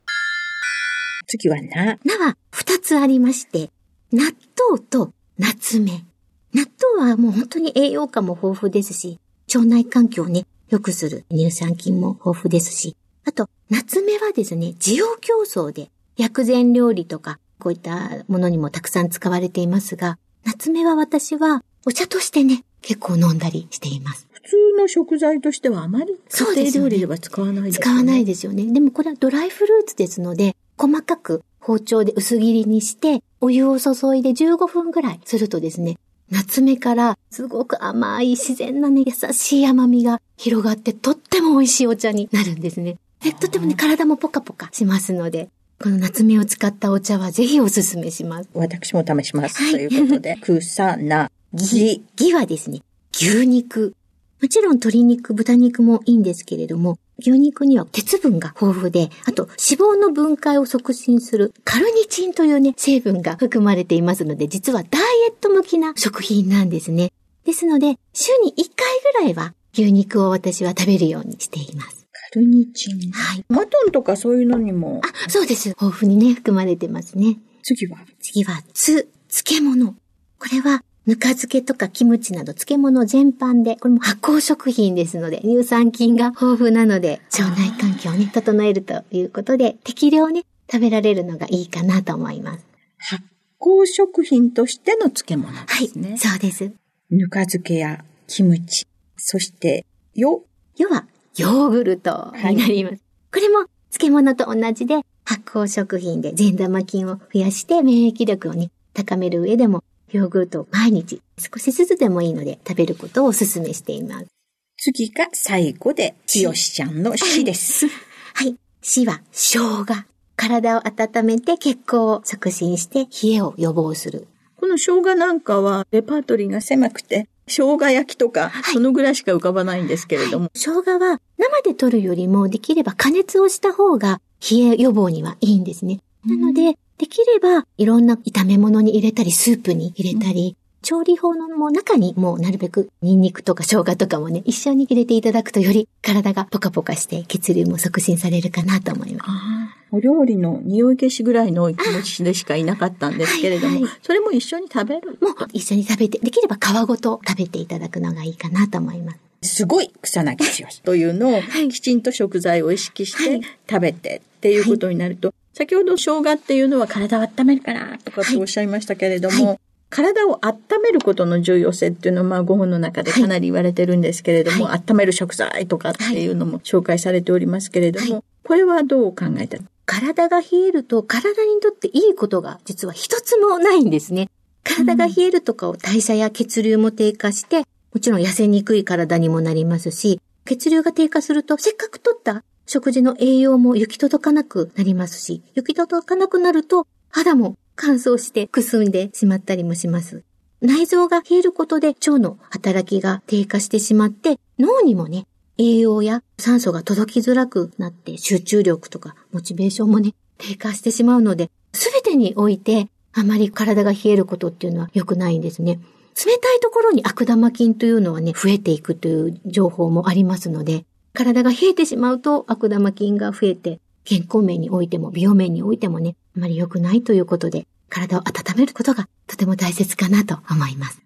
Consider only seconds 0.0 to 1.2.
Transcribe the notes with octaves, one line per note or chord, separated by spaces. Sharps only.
F6 G#6 A6 C7
F#6 B6 D7 D#7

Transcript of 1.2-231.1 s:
次はな。なは二つありまして、納豆と夏目。納豆はもう本当に栄養価も豊富ですし、腸内環境をね、良くする乳酸菌も豊富ですし、あと、夏目はですね、需要競争で薬膳料理とか、こういったものにもたくさん使われていますが、夏目は私はお茶としてね、結構飲んだりしています。普通の食材としてはあまり家庭料理では使わないですよね。使わないですよね。でもこれはドライフルーツですので、細かく包丁で薄切りにして、お湯を注いで15分ぐらいするとですね、夏目からすごく甘い自然なね、優しい甘みが広がってとっても美味しいお茶になるんですね。で、とてもね、体もポカポカしますので、この夏目を使ったお茶はぜひおすすめします。私も試します。はい、ということで、 草なぎ。ぎはですね、牛肉。もちろん鶏肉、豚肉もいいんですけれども、牛肉には鉄分が豊富で、あと脂肪の分解を促進するカルニチンというね、成分が含まれていますので、実はダイエット向きな食品なんですね。ですので、週に1回 ぐらいは牛肉を私は食べるようにしています。カルニチン？はい。マトンとかそういうのにも？あ、そうです。豊富にね、含まれてますね。次は？次は、つ、漬物。これはぬか漬けとかキムチなど漬物全般で、これも発酵食品ですので、乳酸菌が豊富なので、腸内環境をね、整えるということで、適量ね、食べられるのがいいかなと思います。発酵食品としての漬物ですね。はい、そうです。ぬか漬けやキムチ、そして、よ。よは、ヨーグルトになります。はい、これも漬物と同じで、発酵食品で善玉菌を増やして免疫力をね、高める上でもヨーグルトを毎日少しずつでもいいので食べることをお勧めしています。次が最後で、ちよしちゃんの死です。はい。死は生姜。体を温めて血行を促進して冷えを予防する。この生姜なんかはレパートリーが狭くて、生姜焼きとか、そのぐらいしか浮かばないんですけれども。はい、生姜は生で取るよりもできれば加熱をした方が冷え予防にはいいんですね。なので、できれば、いろんな炒め物に入れたり、スープに入れたり、調理法のも中にもうなるべくニンニクとか生姜とかもね、一緒に入れていただくとより体がポカポカして血流も促進されるかなと思います。お料理の匂い消しぐらいの気持ちでしかいなかったんですけれども、はいはい、それも一緒に食べる？もう一緒に食べて、できれば皮ごと食べていただくのがいいかなと思います。すごい草薙剛というのを、きちんと食材を意識して食べてっていうことになると、先ほど生姜っていうのは体を温めるからとかっておっしゃいましたけれども、はい、体を温めることの重要性っていうのは、まあ、5本の中でかなり言われてるんですけれども、はい、温める食材とかっていうのも紹介されておりますけれども、はい、これはどう考えた体が冷えると、体にとっていいことが実は一つもないんですね。体が冷えるとかを代謝や血流も低下して、もちろん痩せにくい体にもなりますし、血流が低下すると、せっかく取った食事の栄養も行き届かなくなりますし、行き届かなくなると肌も乾燥してくすんでしまったりもします。内臓が冷えることで腸の働きが低下してしまって脳にもね、栄養や酸素が届きづらくなって集中力とかモチベーションもね、低下してしまうので、すべてにおいてあまり体が冷えることっていうのは良くないんですね。冷たいところに悪玉菌というのはね、増えていくという情報もありますので、体が冷えてしまうと悪玉菌が増えて、健康面においても美容面においてもね、あまり良くないということで、体を温めることがとても大切かなと思います。